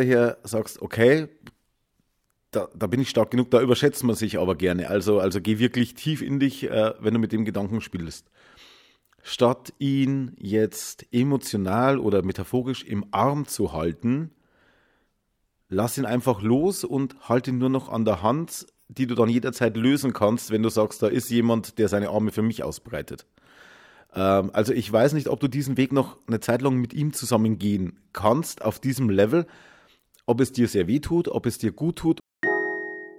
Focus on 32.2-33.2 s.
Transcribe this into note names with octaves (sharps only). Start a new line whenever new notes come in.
E4 F#4 G#4 A#6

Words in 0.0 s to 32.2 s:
her sagst, okay, da, da bin ich stark genug, da überschätzt man sich aber gerne. Also, also geh wirklich tief in dich, äh, wenn du mit dem Gedanken spielst. Statt ihn jetzt emotional oder metaphorisch im Arm zu halten, lass ihn einfach los und halt ihn nur noch an der Hand, die du dann jederzeit lösen kannst, wenn du sagst, da ist jemand, der seine Arme für mich ausbreitet. Ähm, also ich weiß nicht, ob du diesen Weg noch eine Zeit lang mit ihm zusammen gehen kannst auf diesem Level, ob es dir sehr weh tut, ob es dir gut tut